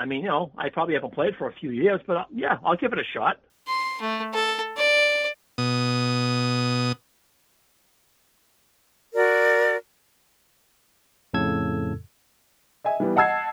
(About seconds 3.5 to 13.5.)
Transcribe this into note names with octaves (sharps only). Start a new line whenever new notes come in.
C6
A3
A4
D5
B2 D#6
F#4 A#4 D5
F2 A2 C#3 A4 E6 G#6
D#5 E5 G#5
E3 G3 B3
D#5 F#5 A5 E6 G#6 C7